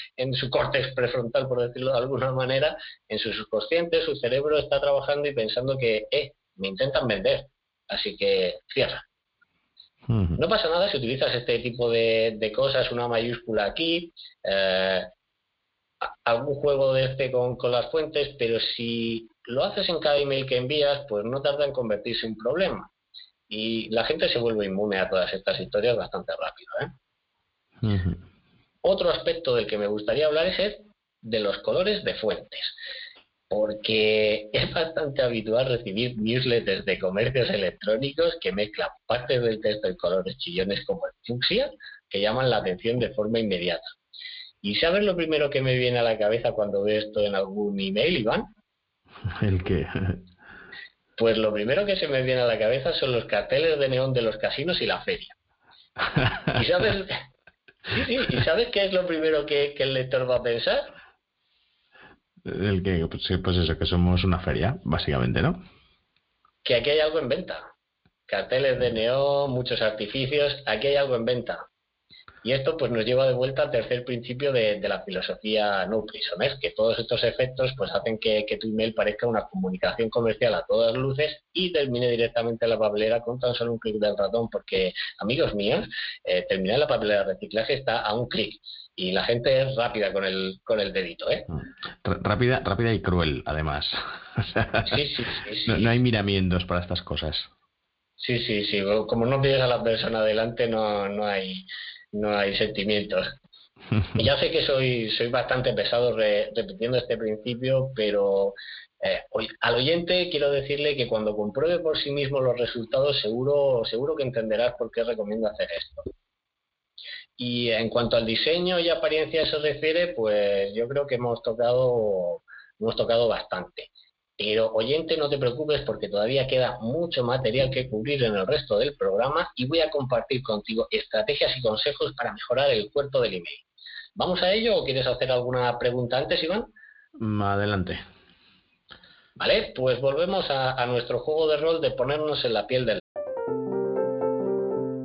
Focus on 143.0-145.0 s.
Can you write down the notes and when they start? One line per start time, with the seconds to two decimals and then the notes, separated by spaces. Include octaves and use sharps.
143.16 D5
143.27 C5
143.37 A#4
143.47 C3 A4
143.66 G3
143.72 G4 A#4
143.84 C4
143.96 A4 C5
144.03 C3
144.21 C3 A4 C5
144.40 G3
144.46 G4 A#4
144.58 C4
144.71 A4
144.76 C3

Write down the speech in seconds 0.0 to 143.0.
en, su córtex prefrontal, por decirlo de alguna manera, en su subconsciente, su cerebro está trabajando y pensando que, eh, me intentan vender, así que cierra. No pasa nada si utilizas este tipo de, cosas, una mayúscula aquí, eh, algún juego de este con, las fuentes, pero si lo haces en cada email que envías, pues no tarda en convertirse en un problema. Y la gente se vuelve inmune a todas estas historias bastante rápido. ¿eh? Otro aspecto del que me gustaría hablar es el de los colores de fuentes porque es bastante habitual recibir newsletters de comercios electrónicos que mezclan partes del texto en colores chillones como el fucsia, que llaman la atención de forma inmediata. ¿Y sabes lo primero que me viene a la cabeza cuando veo esto en algún email, Iván? ¿El qué? Pues lo primero que se me viene a la cabeza son los carteles de neón de los casinos y la feria. ¿Y sabes, ¿Y sabes qué es lo primero que el lector va a pensar? El que, pues, eso, que somos una feria, básicamente, ¿no? Que aquí hay algo en venta. Carteles de neón, muchos artificios, aquí hay algo en venta. Y esto pues nos lleva de vuelta al tercer principio de, la filosofía no es que todos estos efectos pues hacen que, tu email parezca una comunicación comercial a todas luces y termine directamente en la papelera con tan solo un clic del ratón, porque amigos míos, eh, terminar la papelera de reciclaje está a un clic y la gente es rápida con el con el dedito, ¿eh? Mm. Rápida, rápida y cruel, además. sí, sí, sí, No, hay miramientos para estas cosas. Sí, sí, sí. Como no pides a la persona adelante, no, no hay no hay sentimientos. Y ya sé que soy soy bastante pesado repitiendo este principio, pero eh, al oyente quiero decirle que cuando compruebe por sí mismo los resultados, seguro seguro que entenderás por qué recomiendo hacer esto. Y en cuanto al diseño y apariencia se refiere, pues yo creo que hemos tocado, hemos tocado bastante. Pero oyente, no te preocupes porque todavía queda mucho material que cubrir en el resto del programa y voy a compartir contigo estrategias y consejos para mejorar el cuerpo del email. ¿Vamos a ello o quieres hacer alguna pregunta antes, Iván? Mm, adelante. Vale, pues volvemos a, a nuestro juego de rol de ponernos en la piel del